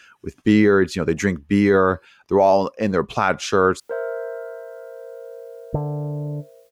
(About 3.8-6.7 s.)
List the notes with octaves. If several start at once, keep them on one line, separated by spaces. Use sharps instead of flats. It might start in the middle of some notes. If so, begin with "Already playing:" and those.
A#4 C5 E5
D3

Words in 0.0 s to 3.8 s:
with beards you know they drink beer. They're all in their plaid shirts.